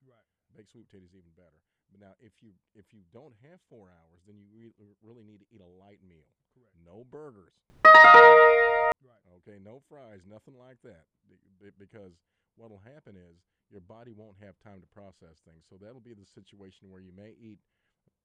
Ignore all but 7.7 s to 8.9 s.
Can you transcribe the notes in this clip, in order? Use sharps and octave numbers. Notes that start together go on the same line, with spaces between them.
D#5
A#5
F5
A#4